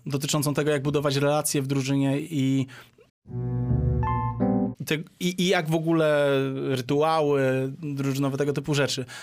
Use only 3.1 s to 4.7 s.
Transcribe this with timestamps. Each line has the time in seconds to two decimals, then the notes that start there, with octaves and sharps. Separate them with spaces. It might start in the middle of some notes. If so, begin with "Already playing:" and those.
3.26 A#1 B2
3.69 D2
4.03 A5 C6
4.40 G3 B3 C4